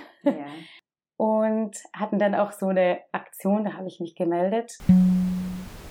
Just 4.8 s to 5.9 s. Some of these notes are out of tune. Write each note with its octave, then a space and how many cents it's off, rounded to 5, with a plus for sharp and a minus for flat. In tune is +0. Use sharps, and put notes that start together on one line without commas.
F#3 -20